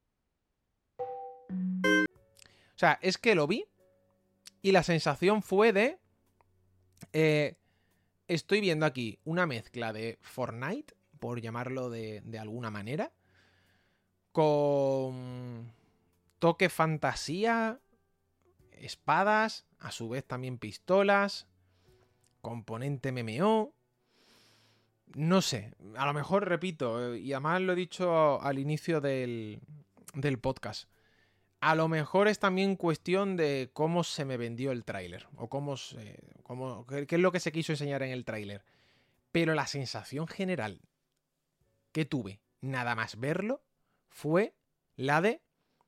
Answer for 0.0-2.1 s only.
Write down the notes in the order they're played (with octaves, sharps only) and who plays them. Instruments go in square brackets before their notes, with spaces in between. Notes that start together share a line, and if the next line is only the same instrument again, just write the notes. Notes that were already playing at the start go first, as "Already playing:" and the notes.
[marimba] B4 G5
F#3
[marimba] D#4 G#4 [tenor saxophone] C5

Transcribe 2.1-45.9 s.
O sea, es que lo vi y la sensación fue de... Eh, estoy viendo aquí una mezcla de Fortnite, por llamarlo de, de alguna manera, con toque fantasía, espadas, a su vez también pistolas, componente MMO. No sé, a lo mejor repito, y además lo he dicho al inicio del, del podcast. A lo mejor es también cuestión de cómo se me vendió el tráiler. O cómo, cómo, qué es lo que se quiso enseñar en el tráiler. Pero la sensación general que tuve, nada más verlo, fue la de...